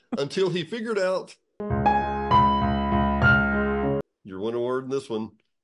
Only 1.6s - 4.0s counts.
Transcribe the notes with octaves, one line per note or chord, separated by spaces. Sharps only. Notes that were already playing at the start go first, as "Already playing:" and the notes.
Already playing: G#3
C#2
G#5
G#3
C#2 B5
C#2
C#2
C#2 F6
G#3
C#3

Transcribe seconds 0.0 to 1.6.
until he figured out."